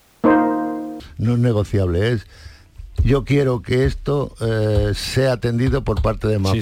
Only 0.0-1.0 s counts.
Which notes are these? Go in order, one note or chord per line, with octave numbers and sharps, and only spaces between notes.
A#3 D#4 C5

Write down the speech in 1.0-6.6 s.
No es negociable, es yo quiero que esto eh, sea atendido por parte de Mafre.